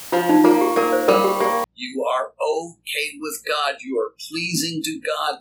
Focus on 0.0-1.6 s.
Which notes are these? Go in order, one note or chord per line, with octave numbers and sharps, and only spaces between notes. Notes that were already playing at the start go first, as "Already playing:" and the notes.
F3 F4
D#4
A#3 F4
G4
A#3 A#4
C5
G3 A#4
G4
A#3 G4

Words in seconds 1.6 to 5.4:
You are okay with God. You are pleasing to God.